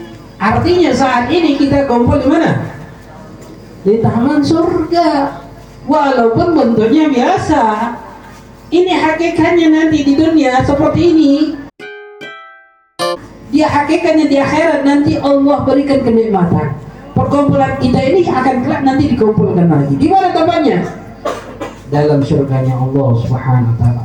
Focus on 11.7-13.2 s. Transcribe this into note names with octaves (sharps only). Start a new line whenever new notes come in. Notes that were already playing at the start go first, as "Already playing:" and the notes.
G#4 F#5 G5
E5 G5
F3 F4 D5 C6